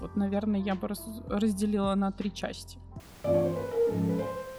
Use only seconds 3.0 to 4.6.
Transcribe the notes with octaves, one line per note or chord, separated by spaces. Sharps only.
G2 E3 A3 C4 F4 D5
C#5
C5
B4
A#4
G#2 F3 G#3 C#4 A4
A4
B4
C5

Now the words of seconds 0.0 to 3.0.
Вот, наверное, я бы раз, разделила на три части.